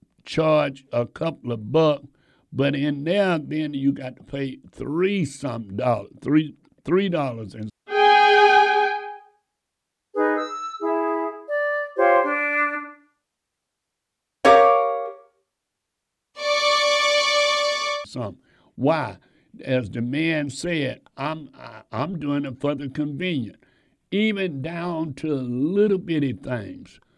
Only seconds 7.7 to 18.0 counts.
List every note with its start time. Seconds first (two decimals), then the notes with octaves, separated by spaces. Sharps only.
7.90 G#4 G5 G#5
10.14 D#4 G#4 B4
10.36 E6
10.80 E4 G#4
11.47 D5
11.96 F4 G4 C5 C#5
12.23 D4
14.45 G4 A#4 C#5 F5
16.39 D5 C#6 D6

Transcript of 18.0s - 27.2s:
some. Why? as the man said, I'm I'm doing it for the convenient, even down to little bitty things.